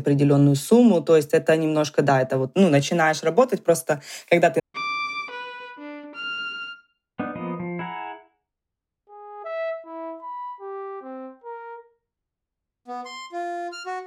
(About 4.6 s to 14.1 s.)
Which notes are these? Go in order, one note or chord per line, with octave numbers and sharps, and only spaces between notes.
D6
B4
D4
F6
B3 D4 D#4
F3 A#3 B3 D#5
F3
E4 G#4 F#5 A#5
G#4
E5
E4
B5
G4
C4
A#4
B3
C6
F4
F6
F#4